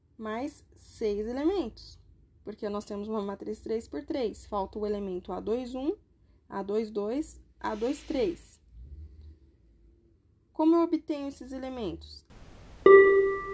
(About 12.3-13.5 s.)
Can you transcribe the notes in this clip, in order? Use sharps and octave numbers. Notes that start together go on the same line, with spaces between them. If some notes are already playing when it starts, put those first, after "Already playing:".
G4